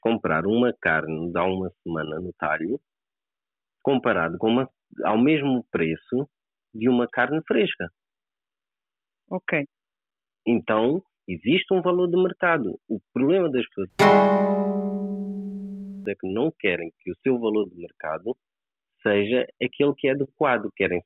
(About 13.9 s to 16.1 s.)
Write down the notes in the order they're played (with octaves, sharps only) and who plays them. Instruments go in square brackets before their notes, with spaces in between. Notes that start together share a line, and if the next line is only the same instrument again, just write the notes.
[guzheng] G3 G#3 E4 F#4 C6